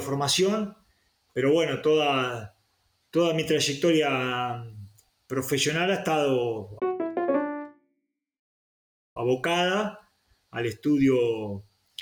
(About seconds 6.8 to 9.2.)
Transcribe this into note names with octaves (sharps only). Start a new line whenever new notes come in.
F#4
E4
F4
C#4
D4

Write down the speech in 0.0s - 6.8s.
formación, pero bueno, toda, toda mi trayectoria profesional ha estado